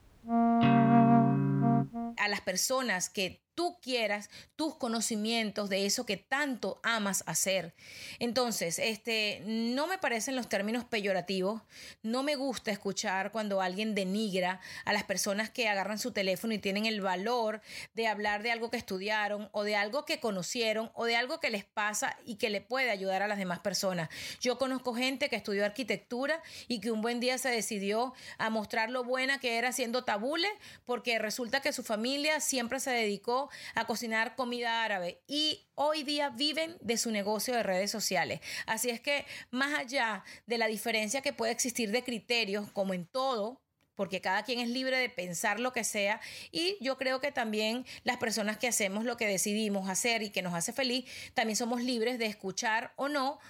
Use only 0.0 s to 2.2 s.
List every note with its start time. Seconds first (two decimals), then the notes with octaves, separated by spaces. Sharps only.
0.25 A#3
0.63 C#3 G3
1.58 A#3
1.91 A#3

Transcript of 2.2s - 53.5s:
a las personas que tú quieras tus conocimientos de eso que tanto amas hacer. Entonces, este, no me parecen los términos peyorativos, no me gusta escuchar cuando alguien denigra a las personas que agarran su teléfono y tienen el valor de hablar de algo que estudiaron o de algo que conocieron o de algo que les pasa y que le puede ayudar a las demás personas. Yo conozco gente que estudió arquitectura y que un buen día se decidió a mostrar lo buena que era haciendo tabule porque resulta que su familia siempre se dedicó a cocinar comida árabe y hoy día viven de su negocio de redes sociales. Así es que más allá de la diferencia que puede existir de criterios, como en todo, porque cada quien es libre de pensar lo que sea y yo creo que también las personas que hacemos lo que decidimos hacer y que nos hace feliz, también somos libres de escuchar o no,